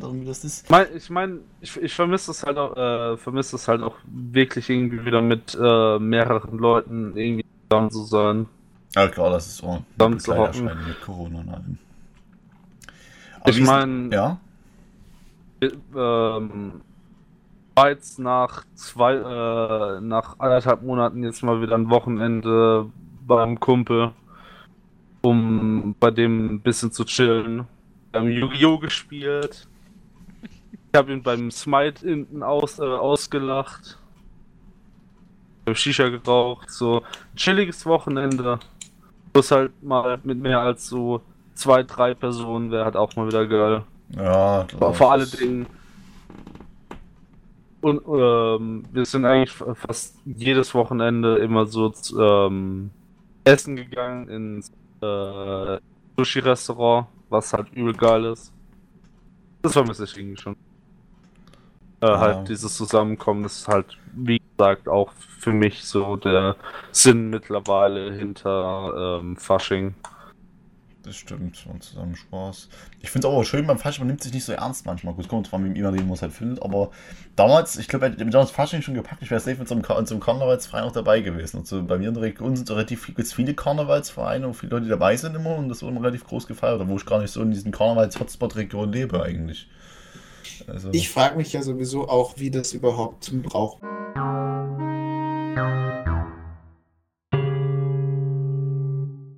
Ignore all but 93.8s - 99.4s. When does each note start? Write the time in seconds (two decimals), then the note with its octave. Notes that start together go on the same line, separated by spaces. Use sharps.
93.81 F#2 G3 G#3
94.16 A2 C#3 A#3 C4
94.79 D#4
95.56 C3 C4 D#5
96.06 E2 E4
97.33 C#3 G4 G#4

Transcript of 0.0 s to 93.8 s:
irgendwie, das ist. Mein, ich meine, ich, ich vermisse es halt auch, äh, vermisse es halt auch wirklich irgendwie wieder mit äh, mehreren Leuten irgendwie zusammen zu sein. Ja klar, das ist so. Zusammen zu hocken. mit Corona und allem. ich meine, ja. Ähm, war jetzt nach zwei, äh, nach anderthalb Monaten jetzt mal wieder ein Wochenende beim Kumpel, um bei dem ein bisschen zu chillen. Wir haben Yu-Gi-Oh! gespielt. Ich habe ihn beim Smite hinten aus, äh, ausgelacht. Ich habe Shisha geraucht. So chilliges Wochenende. Plus halt mal mit mehr als so zwei, drei Personen wäre halt auch mal wieder geil. Ja, klar. Vor allen Dingen und ähm, wir sind eigentlich fast jedes Wochenende immer so ähm, essen gegangen ins äh, Sushi-Restaurant, was halt übel geil ist. Das vermisse ich irgendwie schon. Äh, ja. Halt dieses Zusammenkommen ist halt, wie gesagt, auch für mich so der Sinn mittlerweile hinter ähm, Fasching. Das stimmt, und zusammen Spaß. Ich finde es aber schön beim Fasching, man nimmt sich nicht so ernst manchmal. Gut, kommt ihm immer, wie man es halt findet, aber damals, ich glaube, ich habe damals Fasching schon gepackt, ich wäre safe mit so einem, Karnevalsverein auch dabei gewesen. Und so bei mir in der Region sind so relativ viele Karnevalsvereine und viele Leute, dabei sind immer und das wird immer relativ groß gefeiert, wo ich gar nicht so in diesen Karnevals-Hotspot-Region lebe eigentlich. Also. Ich frage mich ja sowieso auch, wie das überhaupt zum Brauch